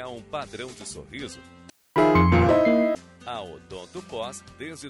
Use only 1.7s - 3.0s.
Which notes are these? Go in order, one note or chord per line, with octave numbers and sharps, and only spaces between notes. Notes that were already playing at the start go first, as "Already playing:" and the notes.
D#3 F3 G#4 E5 B5
F2 C6 C#7
D#1 C#2 A#2
D#4 E4 C5
A#3 C7